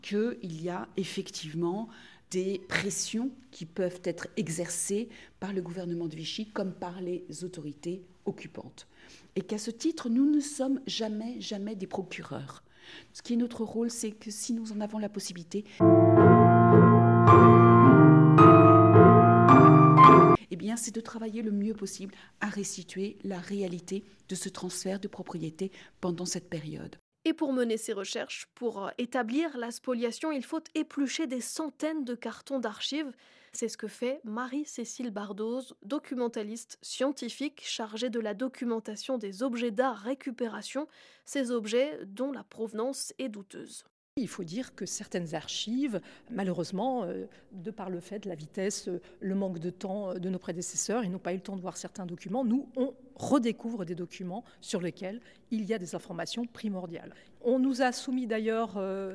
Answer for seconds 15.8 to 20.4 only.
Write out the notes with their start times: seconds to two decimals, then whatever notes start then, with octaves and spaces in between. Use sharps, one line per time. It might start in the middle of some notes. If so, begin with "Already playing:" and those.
Already playing: A2 F3
16.17 A#2 F3
16.72 A#2 F3
17.27 A#2 F3 D6
17.82 C3 D#3
18.38 A2 F3 D#6
18.93 A#2 F3
19.49 C3 D#3 D6
19.97 C6
20.04 C3 F3 D6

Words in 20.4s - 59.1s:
eh c'est de travailler le mieux possible à restituer la réalité de ce transfert de propriété pendant cette période. Et pour mener ces recherches, pour établir la spoliation, il faut éplucher des centaines de cartons d'archives. C'est ce que fait Marie-Cécile Bardoz, documentaliste scientifique chargée de la documentation des objets d'art récupération, ces objets dont la provenance est douteuse. Il faut dire que certaines archives, malheureusement, euh, de par le fait de la vitesse, euh, le manque de temps euh, de nos prédécesseurs, ils n'ont pas eu le temps de voir certains documents. Nous, on redécouvre des documents sur lesquels il y a des informations primordiales. On nous a soumis d'ailleurs,